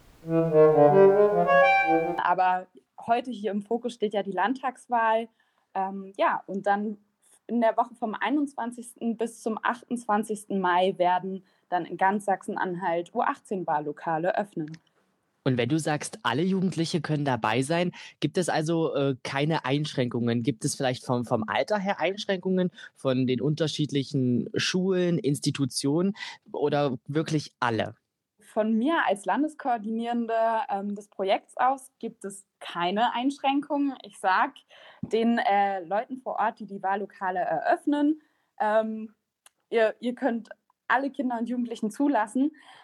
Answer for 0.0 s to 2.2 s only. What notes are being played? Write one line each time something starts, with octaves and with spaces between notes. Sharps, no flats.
E3
D#3
D3
G3
G#3
F3
C#5
G5
E3
F3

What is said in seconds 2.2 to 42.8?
Aber heute hier im Fokus steht ja die Landtagswahl. Ähm, ja, und dann in der Woche vom 21. bis zum 28. Mai werden dann in ganz Sachsen-Anhalt U18-Wahllokale öffnen. Und wenn du sagst, alle Jugendliche können dabei sein, gibt es also äh, keine Einschränkungen? Gibt es vielleicht vom, vom Alter her Einschränkungen von den unterschiedlichen Schulen, Institutionen oder wirklich alle? Von mir als Landeskoordinierende ähm, des Projekts aus gibt es keine Einschränkungen. Ich sage den äh, Leuten vor Ort, die die Wahllokale eröffnen, ähm, ihr, ihr könnt alle Kinder und Jugendlichen zulassen.